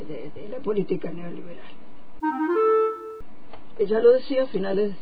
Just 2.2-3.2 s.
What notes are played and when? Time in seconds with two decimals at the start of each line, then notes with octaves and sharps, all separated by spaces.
2.23 D#4
2.31 C4
2.39 D#4
2.47 F4
2.55 A4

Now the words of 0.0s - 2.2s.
de- de la política neoliberal.